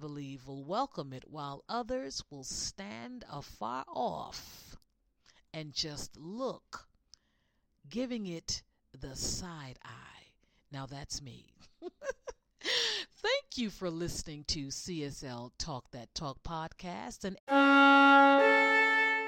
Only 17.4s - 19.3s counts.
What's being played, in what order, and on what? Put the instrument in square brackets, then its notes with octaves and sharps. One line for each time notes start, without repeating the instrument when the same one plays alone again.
[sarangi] C#4
A4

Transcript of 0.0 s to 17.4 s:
believe, will welcome it while others will stand afar off and just look, giving it the side eye. Now that's me. Thank you for listening to CSL Talk That Talk podcast. And